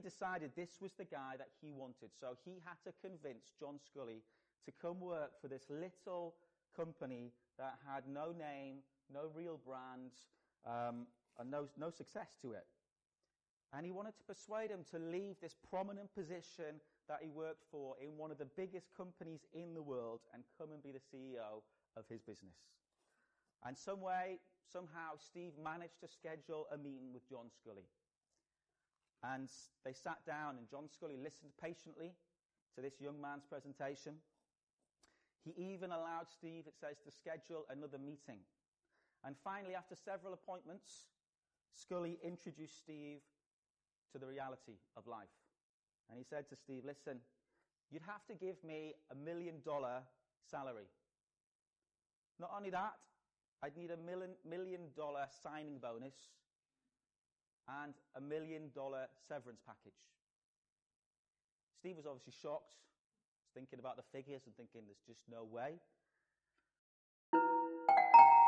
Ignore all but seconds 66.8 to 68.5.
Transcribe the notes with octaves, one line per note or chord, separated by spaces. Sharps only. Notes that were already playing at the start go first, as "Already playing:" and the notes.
E4 B4
G5
F#5
A#5
G5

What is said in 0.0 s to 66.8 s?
decided this was the guy that he wanted. So he had to convince John Sculley to come work for this little company that had no name, no real brand, um, and no, no success to it. And he wanted to persuade him to leave this prominent position that he worked for in one of the biggest companies in the world and come and be the CEO of his business. And some way, somehow, Steve managed to schedule a meeting with John Sculley. And they sat down, and John Sculley listened patiently to this young man's presentation. He even allowed Steve, it says, to schedule another meeting. And finally, after several appointments, Sculley introduced Steve to the reality of life. And he said to Steve, listen, you'd have to give me a million dollar salary. Not only that, I'd need a million, million dollar signing bonus and a million dollar severance package. Steve was obviously shocked, was thinking about the figures and thinking there's just no way.